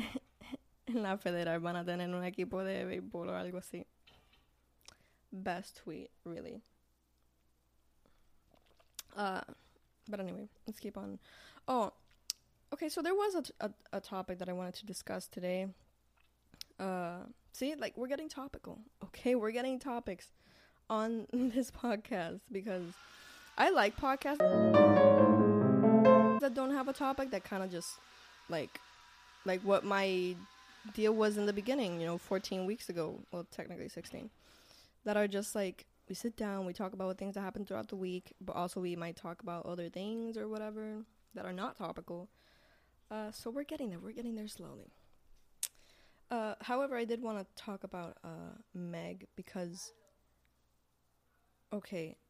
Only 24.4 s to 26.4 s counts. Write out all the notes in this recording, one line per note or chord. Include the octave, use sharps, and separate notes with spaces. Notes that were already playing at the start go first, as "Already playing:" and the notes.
Already playing: F#3 D#5
A2
G#2 D5
G#2 C#5
A2 C5
G#3
C3
A3
A3 C5